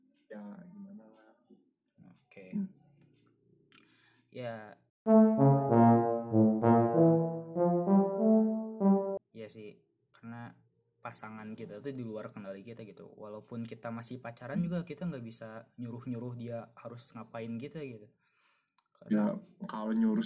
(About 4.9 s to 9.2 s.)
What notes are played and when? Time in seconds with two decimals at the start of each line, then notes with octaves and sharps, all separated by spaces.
5.07 A3
5.38 C#3
5.69 A#2
6.32 A2
6.62 A#2
6.93 E3
7.56 F3
7.86 G3
8.18 A3
8.80 G3